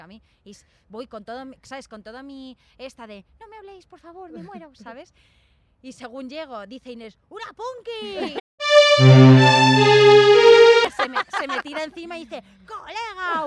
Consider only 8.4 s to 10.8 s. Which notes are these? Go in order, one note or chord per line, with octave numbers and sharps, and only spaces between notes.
D5
C3
A5
G#4
A#4